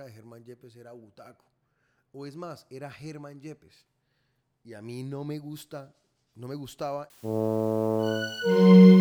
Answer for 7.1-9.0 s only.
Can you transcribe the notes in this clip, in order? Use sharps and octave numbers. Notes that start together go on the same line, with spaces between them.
A2
F#6
F#3 A#4 C6